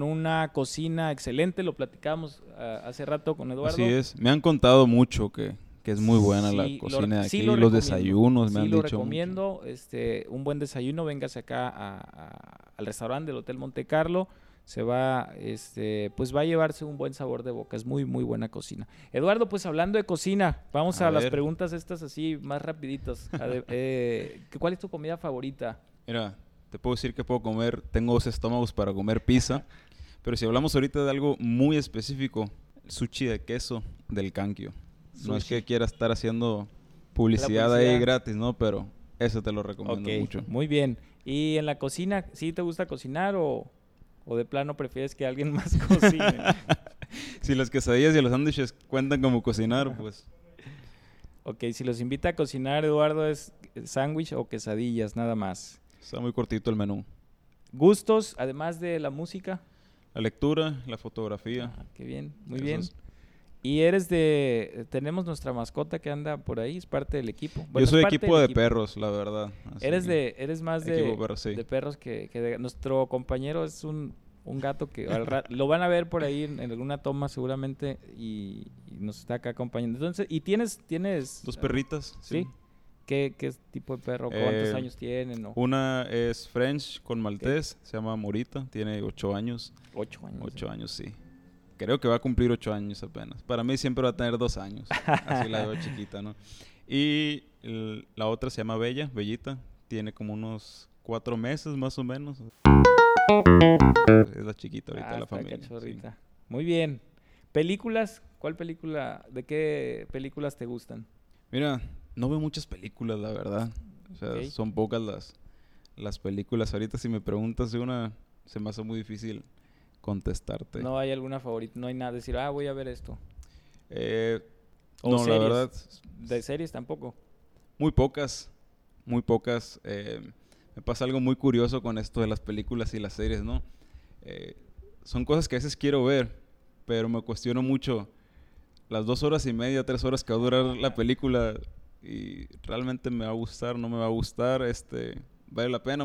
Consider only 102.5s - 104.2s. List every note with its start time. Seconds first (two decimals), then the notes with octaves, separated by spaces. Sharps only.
102.65 C#2
102.85 B4
102.98 A#4
103.17 F#5
103.29 G#3
103.46 F2
103.61 E3
103.80 C2
103.96 A#4
104.08 A2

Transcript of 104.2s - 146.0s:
Es la chiquita ahorita Ah, de la familia. sí. Muy bien. ¿Películas? ¿Cuál película? ¿De qué películas te gustan? Mira, no veo muchas películas, la verdad. O sea, Ok. son pocas las, las películas. Ahorita si me preguntas de una, se me hace muy difícil contestarte. ¿No hay alguna favorita? No hay nada. Decir, ah, voy a ver esto. Eh, ¿O no, series? la verdad, De series tampoco. Muy pocas, muy pocas. Eh, me pasa algo muy curioso con esto de las películas y las series, ¿no? Eh, son cosas que a veces quiero ver, pero me cuestiono mucho las dos horas y media, tres horas que va a durar la película y realmente me va a gustar, no me va a gustar, este, vale la pena,